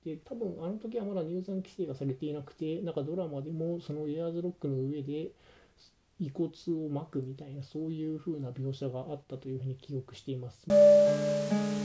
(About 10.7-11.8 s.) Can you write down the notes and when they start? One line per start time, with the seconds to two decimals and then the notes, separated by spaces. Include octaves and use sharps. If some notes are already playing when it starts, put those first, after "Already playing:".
Already playing: D3 G#3 D5
11.06 D3
11.50 G#3